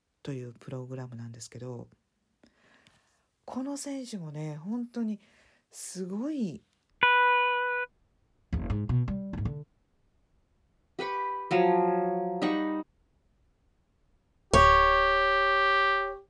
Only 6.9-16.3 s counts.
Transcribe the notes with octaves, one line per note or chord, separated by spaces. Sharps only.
B4
F#1 E2
G#2
B2
G3
A1 G#2
D3
G4 B4 B5 C#6
F3 F#3 C#5
G3 D#4 F#5 C#6
D1 G4 C#5